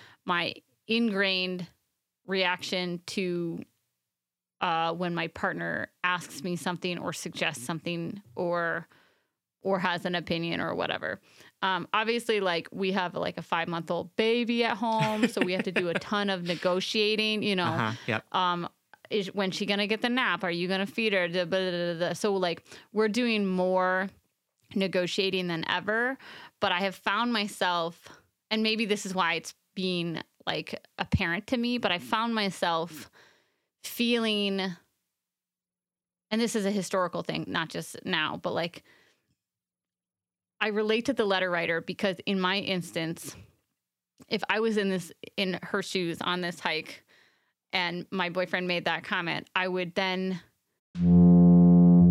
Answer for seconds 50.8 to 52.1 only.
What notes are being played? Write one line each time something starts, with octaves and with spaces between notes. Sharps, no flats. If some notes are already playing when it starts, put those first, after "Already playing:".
F2